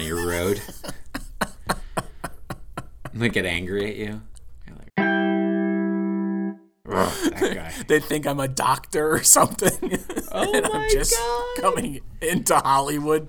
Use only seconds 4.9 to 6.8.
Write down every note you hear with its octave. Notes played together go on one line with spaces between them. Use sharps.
G3 E4 G5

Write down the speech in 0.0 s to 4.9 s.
your road, they get angry at you. Like,